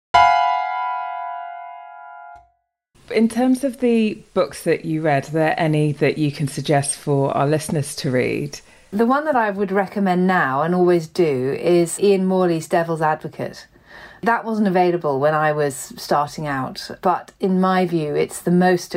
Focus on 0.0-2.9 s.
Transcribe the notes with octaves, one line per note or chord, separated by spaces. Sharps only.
F5 F#5 G#5 B5